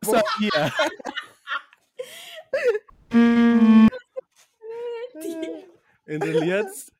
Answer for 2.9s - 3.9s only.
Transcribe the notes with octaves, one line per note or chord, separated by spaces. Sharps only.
A#3
A3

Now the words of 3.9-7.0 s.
En realidad,